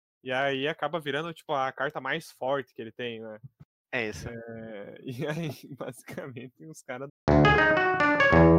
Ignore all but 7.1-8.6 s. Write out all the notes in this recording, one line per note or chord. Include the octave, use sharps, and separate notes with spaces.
D2
G#4
D#4
F#4
D4
C#5
E2